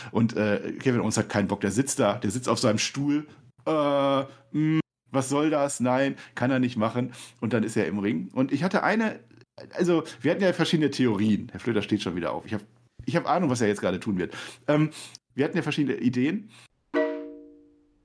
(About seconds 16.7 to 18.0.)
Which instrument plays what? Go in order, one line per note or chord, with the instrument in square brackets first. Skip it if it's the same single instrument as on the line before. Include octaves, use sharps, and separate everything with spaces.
[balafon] D4 F4 A#4 D#5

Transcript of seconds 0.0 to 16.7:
Und äh, Kevin Owens hat keinen Bock, der sitzt da, der sitzt auf seinem Stuhl. Äh, mh, was soll das? Nein, kann er nicht machen. Und dann ist er im Ring. Und ich hatte eine, also wir hatten ja verschiedene Theorien. Herr Flöter steht schon wieder auf. Ich habe ich hab Ahnung, was er jetzt gerade tun wird. Ähm, wir hatten ja verschiedene Ideen.